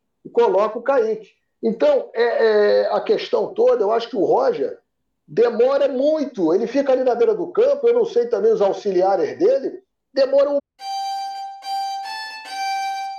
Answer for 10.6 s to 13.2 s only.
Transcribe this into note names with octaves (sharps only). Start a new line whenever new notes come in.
G5
G5
A5
G5